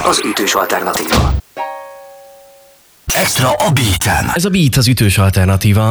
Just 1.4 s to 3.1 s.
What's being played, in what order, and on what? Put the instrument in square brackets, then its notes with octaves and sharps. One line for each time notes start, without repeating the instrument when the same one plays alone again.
[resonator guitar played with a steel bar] C#5 D#5 G5 A#5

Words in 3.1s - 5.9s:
Extra a Beaten. Ez a Beat az ütős alternatíva.